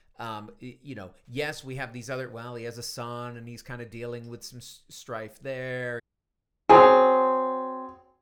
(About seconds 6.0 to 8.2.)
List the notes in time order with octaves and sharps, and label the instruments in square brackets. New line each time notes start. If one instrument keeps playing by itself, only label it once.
[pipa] F#3 C4 [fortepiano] G#4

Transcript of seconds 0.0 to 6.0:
um, you know, yes, we have these other. Well, he has a son, and he's kind of dealing with some strife there.